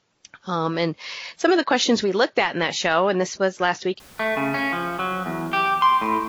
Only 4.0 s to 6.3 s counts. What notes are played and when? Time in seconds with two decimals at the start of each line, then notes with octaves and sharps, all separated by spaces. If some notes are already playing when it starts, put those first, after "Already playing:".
4.19 A3
4.37 C#3
4.54 C#4
4.72 F3
4.99 F#3
5.26 E2
5.53 G4
5.82 C6
6.01 A2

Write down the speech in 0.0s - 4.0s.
Um, and some of the questions we looked at in that show, and this was last week,